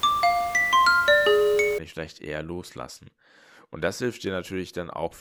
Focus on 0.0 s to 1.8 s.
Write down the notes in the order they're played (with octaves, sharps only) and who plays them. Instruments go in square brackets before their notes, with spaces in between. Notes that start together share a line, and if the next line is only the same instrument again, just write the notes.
[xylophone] D6
F5
B6
C6
F6
D5
G#4
C#7